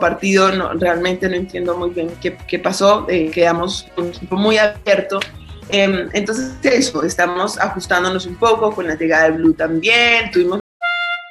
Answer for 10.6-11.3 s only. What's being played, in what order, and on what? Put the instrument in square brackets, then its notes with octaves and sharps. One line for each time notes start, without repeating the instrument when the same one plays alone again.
[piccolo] F5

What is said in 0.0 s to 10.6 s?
partido no, realmente no entiendo muy bien qué, qué pasó, eh, quedamos un equipo muy abierto. Em, entonces eso, estamos ajustándonos un poco con la llegada de Blue también, tuvimos